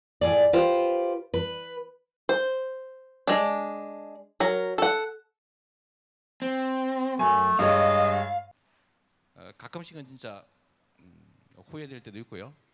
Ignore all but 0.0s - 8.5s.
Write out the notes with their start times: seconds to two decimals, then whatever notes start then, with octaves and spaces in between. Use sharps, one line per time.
0.21 A2 G#4 D5
0.53 F4 G4 B4 C5
1.34 B4
2.29 C5
3.27 G#3 D4
4.40 F#3 A#4
4.78 A4 F#5
6.42 C4
7.19 F#2 A3 G#5
7.59 G2 G#3 C#5 D#5 F5